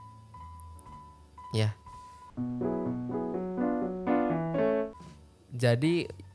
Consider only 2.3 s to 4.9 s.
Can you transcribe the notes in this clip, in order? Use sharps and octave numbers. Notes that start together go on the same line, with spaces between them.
B2
F#3 B3 E4 G#4
B2
F#3 B3 E4 G#4
F#3
B3 D4 F4
F#3
B3 D4 F4
E3
A3 C#4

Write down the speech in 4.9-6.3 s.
Jadi